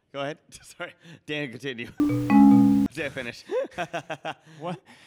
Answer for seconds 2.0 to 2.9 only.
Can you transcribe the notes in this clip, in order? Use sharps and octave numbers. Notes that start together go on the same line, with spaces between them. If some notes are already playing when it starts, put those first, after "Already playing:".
Already playing: D4
B2
G#3 C#4
B2